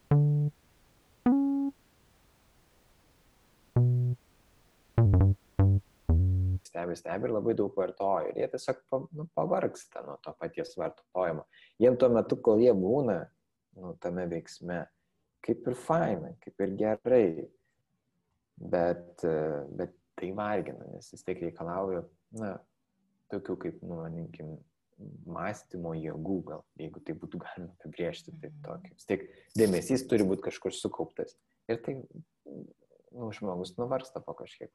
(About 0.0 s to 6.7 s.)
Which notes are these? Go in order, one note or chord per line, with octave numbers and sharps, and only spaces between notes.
D3
B3
C#4
B2
A#2
G2
F#2
G2
G2
E2
F#2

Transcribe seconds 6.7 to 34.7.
stebi, stebi ir labai daug vartoja ir jie tiesiog nu, pavargsta nuo to paties vartojimo. Jiem tuo metu, kol jie būna nu, tame veiksme, kaip ir faina, kaip ir gerai, bet, bet tai vargina, nes vis tiek reikalauja, na, tokių kaip, nu, vadinkim, mąstymo jėgų, gal, jeigu tai būtų galima apibriežti, tai tokį. Vis tiek dėmesys turi būti kažkur sukauptas. Ir tai nu, žmogus nuvarsta po kažkiek